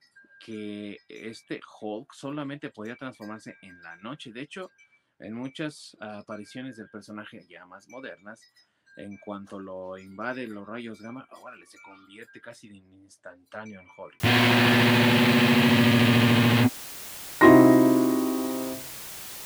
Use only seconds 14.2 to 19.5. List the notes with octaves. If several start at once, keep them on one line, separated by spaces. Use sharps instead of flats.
A#2 B3
C3 D#4 E4 F#4 C6 A#6